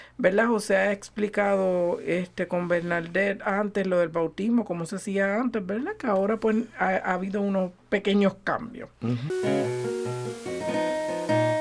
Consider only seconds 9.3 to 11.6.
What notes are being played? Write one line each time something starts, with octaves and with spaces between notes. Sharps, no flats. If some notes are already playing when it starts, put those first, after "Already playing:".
Already playing: F#4
C#3 G#3 B3
B2
A#3
B2
A#3
F2 F#4
D#4
F3 B3
D#4
F2
F3 B3
A#2 D#4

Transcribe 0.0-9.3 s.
¿verdad? José ha explicado este, con Bernadette antes lo del bautismo, cómo se hacía antes, ¿verdad? Que ahora pues ha, ha habido unos pequeños cambios.